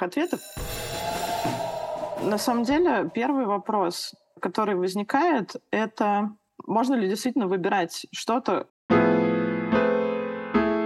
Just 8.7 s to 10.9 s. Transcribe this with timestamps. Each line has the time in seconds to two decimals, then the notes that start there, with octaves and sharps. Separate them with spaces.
8.90 A2 F3 B3 E4 G#4
9.72 A3 C4 G#4 B4
10.54 A3 E4 G#4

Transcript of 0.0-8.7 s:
ответов. На самом деле, первый вопрос который возникает, это можно ли действительно выбирать что-то,